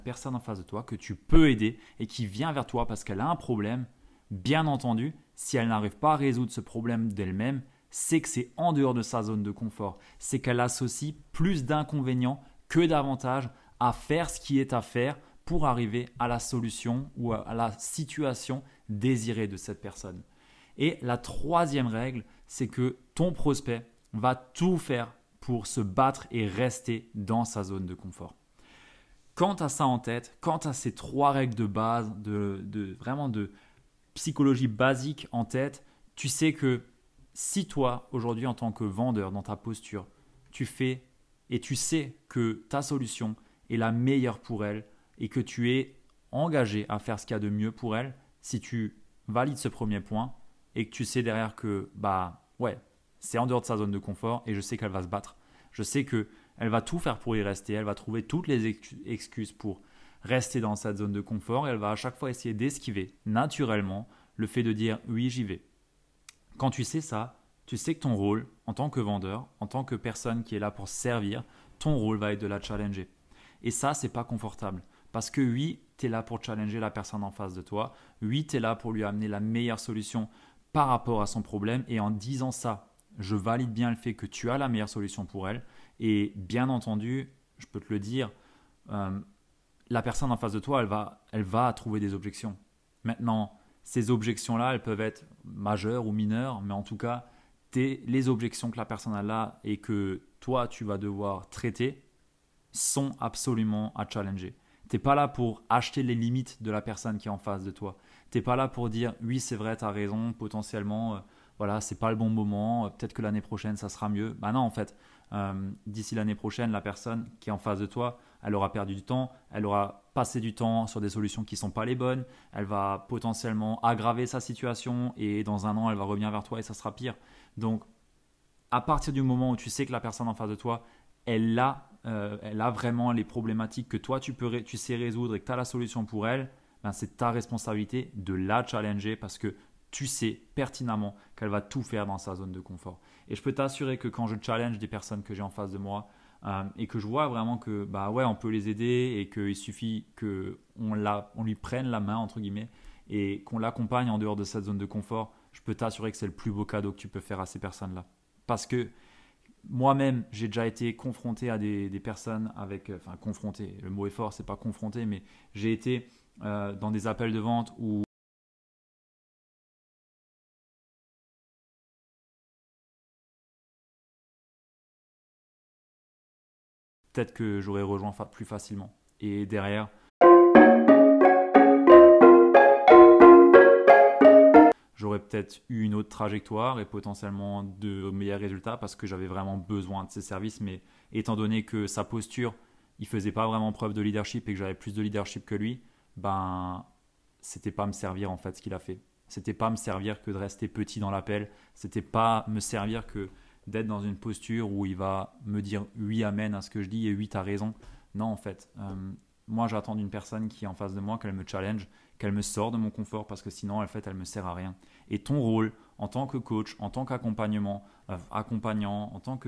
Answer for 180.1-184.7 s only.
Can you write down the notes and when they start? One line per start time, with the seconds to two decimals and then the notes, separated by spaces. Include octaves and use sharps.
180.21 F4 C5 F5
180.55 A#3 D#4 F#4 C#5 F#5
180.88 C#4 G#4 D#5
181.21 F#4 C#5 F#5
181.54 C#4 G#4 C#5 F#5
181.87 F4 C5 D#5
182.21 C4 F4 A#4 F5
182.54 G#4 C#5 F5 G#5
182.88 F4 A#4 D#5 F#5
183.20 C#4 F4 A#4 F5
183.54 F#4 A#4 C#5
183.87 G#4 C#5 F5 G#5
184.21 C#4 G#4 D#5
184.54 D#4 A#4 F5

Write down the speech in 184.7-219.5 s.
j'aurais peut-être eu une autre trajectoire et potentiellement de meilleurs résultats parce que j'avais vraiment besoin de ces services. Mais étant donné que sa posture, il faisait pas vraiment preuve de leadership et que j'avais plus de leadership que lui, ben c'était pas me servir en fait ce qu'il a fait. C'était pas me servir que de rester petit dans l'appel. C'était pas me servir que d'être dans une posture où il va me dire oui amen à ce que je dis et oui t'as raison. Non en fait, euh, moi, j'attends d'une personne qui est en face de moi qu'elle me challenge, qu'elle me sort de mon confort parce que sinon, en fait, elle me sert à rien. Et ton rôle en tant que coach, en tant qu'accompagnement, euh, accompagnant, en tant que